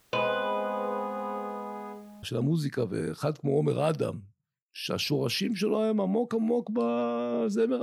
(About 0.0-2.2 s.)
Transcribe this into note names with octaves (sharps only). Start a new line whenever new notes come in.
G#3 B3 C4 G#4 B4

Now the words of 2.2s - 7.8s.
של המוזיקה, ואחד כמו עומר אדם, שהשורשים שלו הם עמוק עמוק בזמר